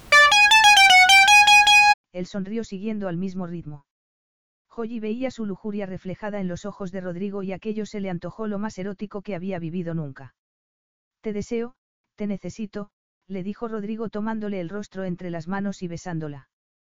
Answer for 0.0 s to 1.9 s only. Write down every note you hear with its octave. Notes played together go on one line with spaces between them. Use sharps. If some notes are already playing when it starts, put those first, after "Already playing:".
D5
G#5
A5
G#5
G5
F#5
G5
G#5
G#5
G#5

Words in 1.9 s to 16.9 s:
él sonrió siguiendo al mismo ritmo. Joyi veía su lujuria reflejada en los ojos de Rodrigo y aquello se le antojó lo más erótico que había vivido nunca. Te deseo, te necesito, le dijo Rodrigo tomándole el rostro entre las manos y besándola.